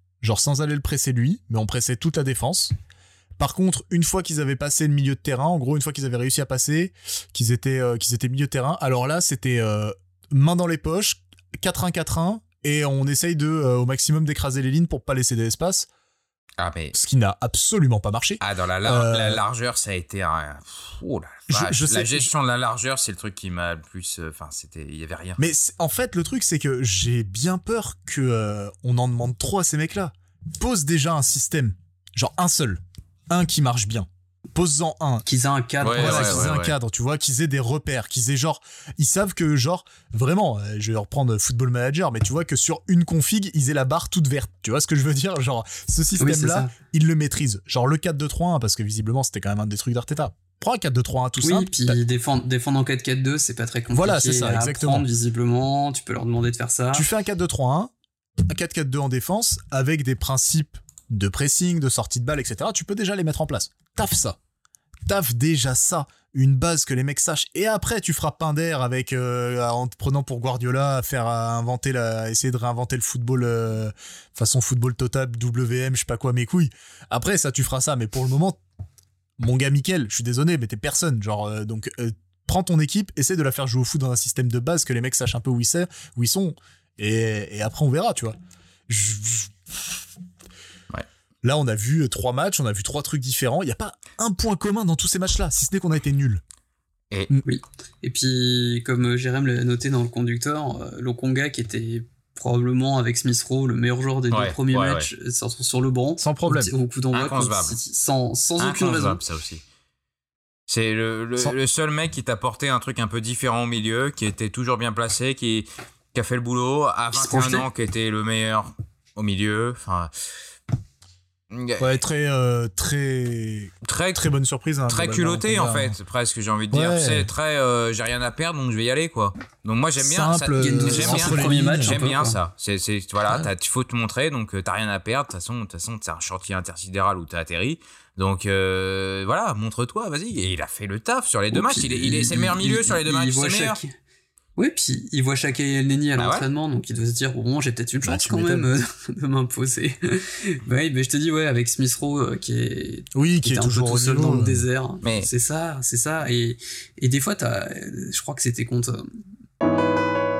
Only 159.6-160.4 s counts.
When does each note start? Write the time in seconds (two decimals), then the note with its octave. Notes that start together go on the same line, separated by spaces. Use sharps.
159.61 G#2 E3 B3 E4 C#5
159.78 B4
159.96 B4
160.15 C#5